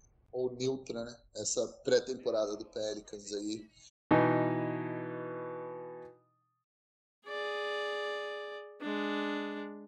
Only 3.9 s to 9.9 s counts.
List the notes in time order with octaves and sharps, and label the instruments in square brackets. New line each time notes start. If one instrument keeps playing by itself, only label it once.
[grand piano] B2 E3 D#4
[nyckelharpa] G#4 D5
G#3 D4